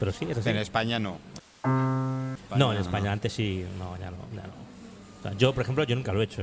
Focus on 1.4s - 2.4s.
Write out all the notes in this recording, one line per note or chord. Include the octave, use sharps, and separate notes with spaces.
C3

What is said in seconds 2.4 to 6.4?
no, en España antes sí, no, ya no, ya no. Sea, yo, por ejemplo, yo nunca lo he hecho.